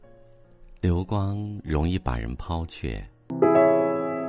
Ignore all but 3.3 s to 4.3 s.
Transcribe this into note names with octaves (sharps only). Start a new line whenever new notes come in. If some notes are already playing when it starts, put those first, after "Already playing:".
Already playing: C3 E3
E4 G#4
C#5 E5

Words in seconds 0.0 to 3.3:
流光容易把人抛却，